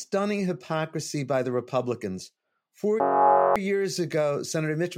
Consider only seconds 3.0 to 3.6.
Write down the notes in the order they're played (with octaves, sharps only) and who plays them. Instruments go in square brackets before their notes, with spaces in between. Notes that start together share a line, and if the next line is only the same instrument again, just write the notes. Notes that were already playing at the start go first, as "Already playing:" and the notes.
Already playing: [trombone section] F#2 C#3